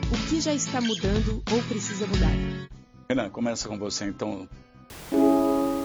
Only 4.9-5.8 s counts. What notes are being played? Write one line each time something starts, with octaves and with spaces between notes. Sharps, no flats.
C#4 E4 G#4